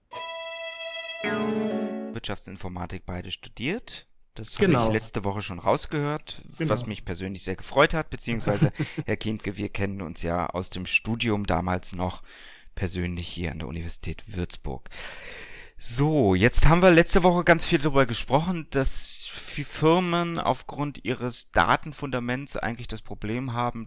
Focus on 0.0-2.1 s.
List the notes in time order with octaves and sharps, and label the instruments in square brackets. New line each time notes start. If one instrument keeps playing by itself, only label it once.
[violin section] E5 [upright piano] B5
[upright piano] F#2 B2 D3 [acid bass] G#3 [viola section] A3
[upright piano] C#4 F#4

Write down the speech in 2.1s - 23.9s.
Wirtschaftsinformatik beide studiert. Das genau. habe ich letzte Woche schon rausgehört, genau. was mich persönlich sehr gefreut hat, beziehungsweise Herr Kindke, wir kennen uns ja aus dem Studium damals noch persönlich hier an der Universität Würzburg. So, jetzt haben wir letzte Woche ganz viel darüber gesprochen, dass Firmen aufgrund ihres Datenfundaments eigentlich das Problem haben,